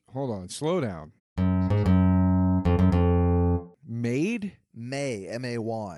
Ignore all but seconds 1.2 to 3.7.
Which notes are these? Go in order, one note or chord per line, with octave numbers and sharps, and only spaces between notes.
F#2
G#2
F#2
F2
F#2
F2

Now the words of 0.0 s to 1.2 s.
hold on, slow down.